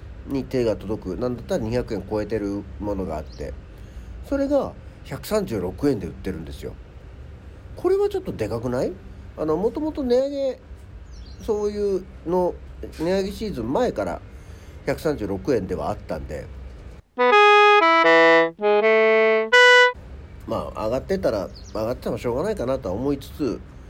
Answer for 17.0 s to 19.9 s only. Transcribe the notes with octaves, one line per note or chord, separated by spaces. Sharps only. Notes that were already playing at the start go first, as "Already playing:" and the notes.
B3
G#4
E4
E3
G#3
A3
B4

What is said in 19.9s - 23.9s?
まあ上がってたら上がってたらしょうがないかなとは思いつつ